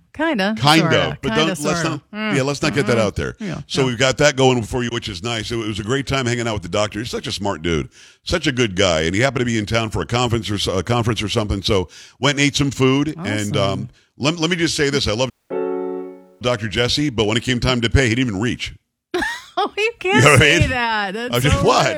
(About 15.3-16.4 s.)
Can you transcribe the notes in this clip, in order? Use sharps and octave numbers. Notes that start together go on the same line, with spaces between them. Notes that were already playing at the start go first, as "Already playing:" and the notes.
F#3 C#4 F#4 A4